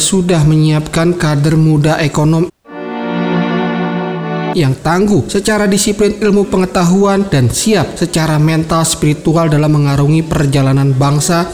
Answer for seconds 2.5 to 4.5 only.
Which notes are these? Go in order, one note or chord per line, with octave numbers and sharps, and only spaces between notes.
F3 A#3 D4 F#4
E3 A3 D4 F#4